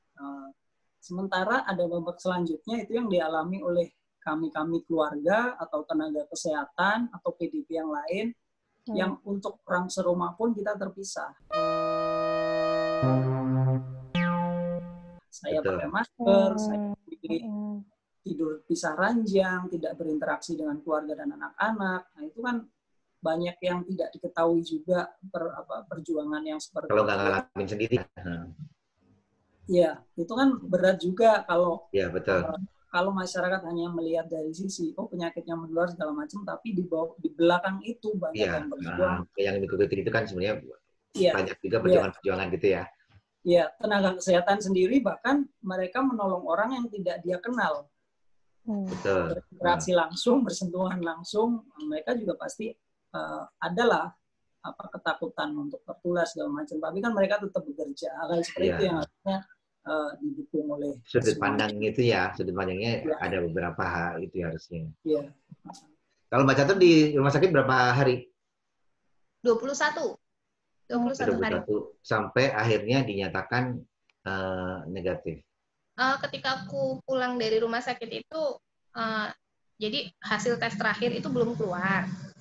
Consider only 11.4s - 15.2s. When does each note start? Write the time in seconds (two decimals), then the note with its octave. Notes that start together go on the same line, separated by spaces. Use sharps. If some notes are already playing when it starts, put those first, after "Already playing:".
11.53 E3 D#5
13.02 C3
14.15 F3